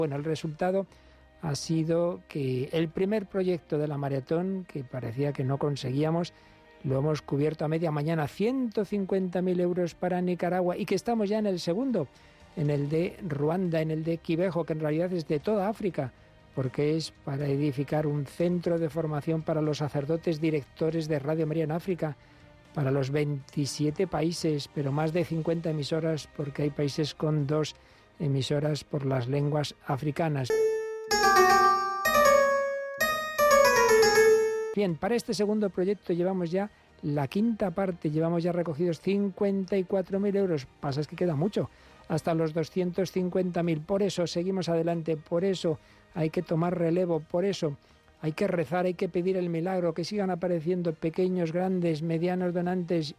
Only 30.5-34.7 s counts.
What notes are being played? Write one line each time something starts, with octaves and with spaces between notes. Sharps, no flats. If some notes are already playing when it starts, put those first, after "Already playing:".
Already playing: A4
G#4
G4
F#4
G4
D#5
D5
C#5
D#5
D5
C#5
B4
A#4
A4
G#4
A4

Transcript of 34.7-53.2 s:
Bien, para este segundo proyecto llevamos ya la quinta parte, llevamos ya recogidos 54.000 euros. Pasa es que queda mucho, hasta los 250.000. Por eso seguimos adelante, por eso hay que tomar relevo, por eso hay que rezar, hay que pedir el milagro, que sigan apareciendo pequeños, grandes, medianos donantes,